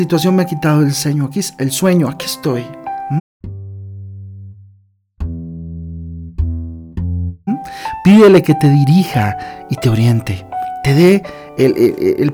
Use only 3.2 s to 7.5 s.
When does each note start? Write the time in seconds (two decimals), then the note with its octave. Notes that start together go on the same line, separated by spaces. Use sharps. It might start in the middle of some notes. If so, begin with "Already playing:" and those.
3.44 G2
5.20 E2
6.38 E2
6.97 F2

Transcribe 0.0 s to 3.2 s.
situación me ha quitado el sueño, aquí, el sueño, aquí estoy.